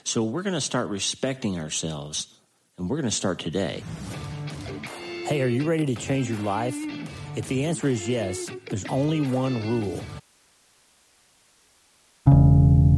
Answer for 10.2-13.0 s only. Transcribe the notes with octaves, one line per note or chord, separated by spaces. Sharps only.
E1 C#3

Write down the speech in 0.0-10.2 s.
So we're going to start respecting ourselves, and we're going to start today. Hey, are you ready to change your life? If the answer is yes, there's only one rule.